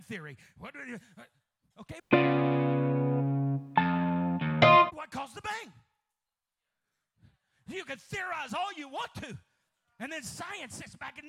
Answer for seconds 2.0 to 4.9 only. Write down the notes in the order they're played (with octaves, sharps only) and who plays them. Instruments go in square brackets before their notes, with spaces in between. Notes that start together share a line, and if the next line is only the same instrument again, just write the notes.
[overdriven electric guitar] C#3 [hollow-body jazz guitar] B3 F4 D5
[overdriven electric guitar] F2 [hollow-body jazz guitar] A5
[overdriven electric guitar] D#2
[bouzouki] F4 D#5